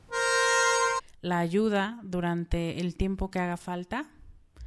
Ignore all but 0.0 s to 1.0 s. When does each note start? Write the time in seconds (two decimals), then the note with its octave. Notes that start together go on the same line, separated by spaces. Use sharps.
0.12 A#4 C5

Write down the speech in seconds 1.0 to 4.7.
la ayuda durante el tiempo que haga falta,